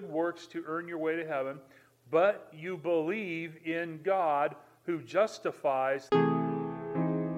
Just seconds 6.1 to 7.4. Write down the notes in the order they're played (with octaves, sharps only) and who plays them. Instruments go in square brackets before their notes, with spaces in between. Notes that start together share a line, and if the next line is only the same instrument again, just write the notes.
[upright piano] C3 E3 A3 [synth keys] G#4
[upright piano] E3 C4 D#4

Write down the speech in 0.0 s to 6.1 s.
works to earn your way to heaven, but you believe in God who justifies